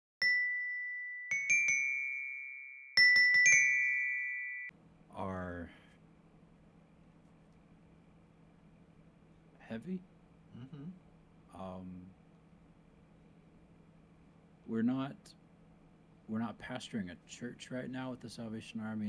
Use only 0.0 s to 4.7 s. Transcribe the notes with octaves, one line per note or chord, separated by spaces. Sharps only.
B6
C#7
D7
C#7
B6
B6
B6
D7
C#7